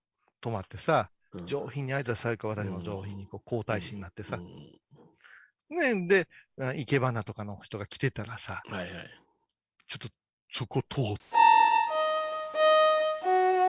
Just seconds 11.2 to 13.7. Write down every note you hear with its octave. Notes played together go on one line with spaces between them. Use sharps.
A5 A#5
D#5
D#5
F#4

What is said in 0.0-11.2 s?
止まってさ、うん。上品に挨拶されるから私も上品にこう交代しになってさ。う、んね、で、あ生け花とかの人が来てたらさ、はいはい。ちょっとそこ通っ